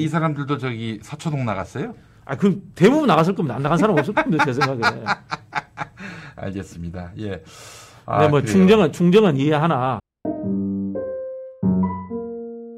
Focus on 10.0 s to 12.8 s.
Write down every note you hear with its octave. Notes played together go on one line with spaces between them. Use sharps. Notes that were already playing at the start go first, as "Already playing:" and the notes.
D#4
G2
C5
F#2
B5
A#3